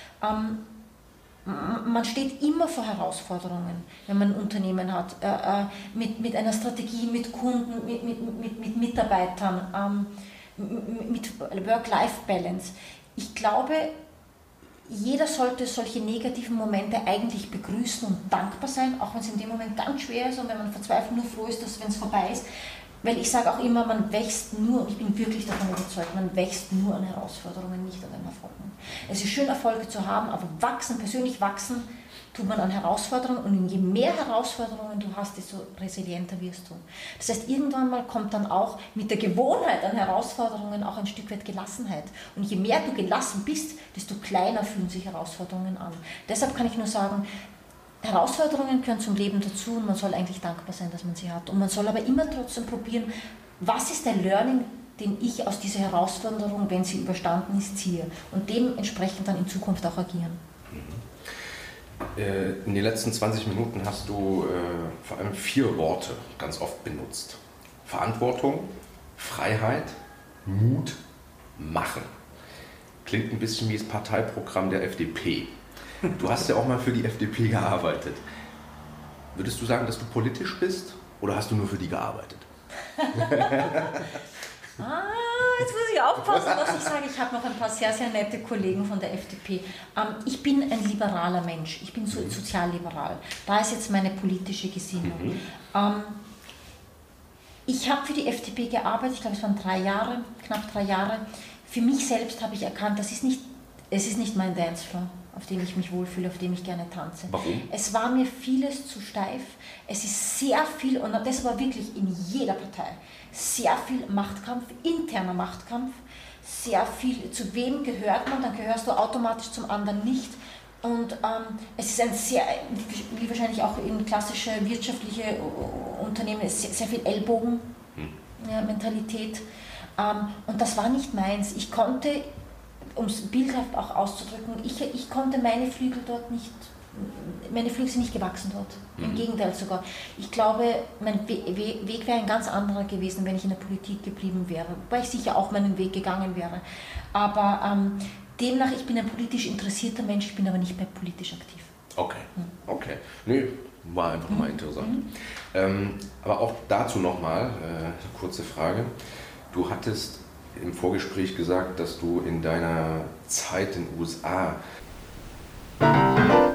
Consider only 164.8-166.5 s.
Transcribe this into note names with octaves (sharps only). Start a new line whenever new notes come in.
A#2 D3 E4 A#5
C2 G3 A#5
F1 B1 G#3 G6
C4 D4 F4 A#4 B4 A5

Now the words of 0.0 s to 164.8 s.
Ähm, man steht immer vor Herausforderungen, wenn man ein Unternehmen hat, äh, äh, mit, mit einer Strategie, mit Kunden, mit, mit, mit, mit Mitarbeitern, ähm, mit Work-Life-Balance. Ich glaube, jeder sollte solche negativen Momente eigentlich begrüßen und dankbar sein, auch wenn es in dem Moment ganz schwer ist und wenn man verzweifelt nur froh ist, dass wenn es vorbei ist. Weil ich sage auch immer, man wächst nur, und ich bin wirklich davon überzeugt, man wächst nur an Herausforderungen, nicht an den Erfolgen. Es ist schön, Erfolge zu haben, aber wachsen, persönlich wachsen, tut man an Herausforderungen und je mehr Herausforderungen du hast, desto resilienter wirst du. Das heißt, irgendwann mal kommt dann auch mit der Gewohnheit an Herausforderungen auch ein Stück weit Gelassenheit. Und je mehr du gelassen bist, desto kleiner fühlen sich Herausforderungen an. Deshalb kann ich nur sagen, Herausforderungen gehören zum Leben dazu und man soll eigentlich dankbar sein, dass man sie hat. Und man soll aber immer trotzdem probieren, was ist der Learning, den ich aus dieser Herausforderung, wenn sie überstanden ist, ziehe. Und dementsprechend dann in Zukunft auch agieren. Äh, in den letzten 20 Minuten hast du äh, vor allem vier Worte ganz oft benutzt. Verantwortung, Freiheit, Mut, Machen. Klingt ein bisschen wie das Parteiprogramm der FDP. Du hast ja auch mal für die FDP gearbeitet. Würdest du sagen, dass du politisch bist oder hast du nur für die gearbeitet? Ah, jetzt muss ich aufpassen, was ich sage. Ich habe noch ein paar sehr, sehr nette Kollegen von der FDP. Ähm, ich bin ein liberaler Mensch. Ich bin so Mhm. sozialliberal. Da ist jetzt meine politische Gesinnung. Mhm. Ähm, ich habe für die FDP gearbeitet. Ich glaube, es waren drei Jahre, knapp drei Jahre. Für mich selbst habe ich erkannt, das ist nicht, es ist nicht mein Dancefloor, auf dem ich mich wohlfühle, auf dem ich gerne tanze. Warum? Es war mir vieles zu steif. Es ist sehr viel, und das war wirklich in jeder Partei, sehr viel Machtkampf, interner Machtkampf, sehr viel, zu wem gehört man, dann gehörst du automatisch zum anderen nicht. Und ähm, es ist ein sehr, wie wahrscheinlich auch in klassische wirtschaftliche äh, Unternehmen, sehr, sehr viel Ellbogen-Mentalität. Ähm, und das war nicht meins. Ich konnte, um es bildhaft auch auszudrücken, ich, ich konnte meine Flügel dort nicht, meine Flügel sind nicht gewachsen dort. Im Gegenteil sogar. Ich glaube, mein We We Weg wäre ein ganz anderer gewesen, wenn ich in der Politik geblieben wäre. Wobei ich sicher auch meinen Weg gegangen wäre. Aber ähm, demnach, ich bin ein politisch interessierter Mensch, ich bin aber nicht mehr politisch aktiv. Okay, okay. Nee, war einfach mal interessant. Ähm, aber auch dazu nochmal äh, eine kurze Frage. Du hattest im Vorgespräch gesagt, dass du in deiner Zeit in den USA